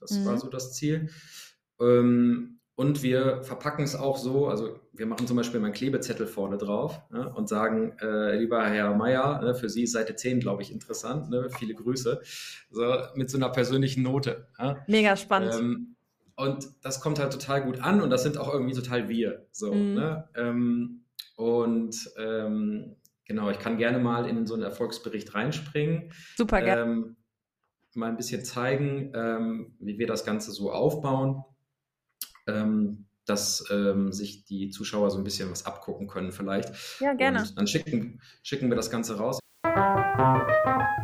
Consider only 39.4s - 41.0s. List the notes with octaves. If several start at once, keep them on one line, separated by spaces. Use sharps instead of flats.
E4
G3
G4
C3
D5
D#5
C4
G#5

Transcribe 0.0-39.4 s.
Das mhm. war so das Ziel. Ähm, und wir verpacken es auch so, also wir machen zum Beispiel mal einen Klebezettel vorne drauf ne, und sagen, äh, lieber Herr Meier, ne, für Sie ist Seite 10, glaube ich, interessant, ne, viele Grüße, so, mit so einer persönlichen Note. Ja. Mega spannend. Ähm, und das kommt halt total gut an und das sind auch irgendwie total wir. So, mhm. ne? Ähm, und ähm, genau, ich kann gerne mal in so einen Erfolgsbericht reinspringen. Super, gerne. Ähm, mal ein bisschen zeigen, ähm, wie wir das Ganze so aufbauen ähm, dass ähm, sich die Zuschauer so ein bisschen was abgucken können vielleicht. Ja, gerne. Und dann schicken, schicken wir das Ganze raus.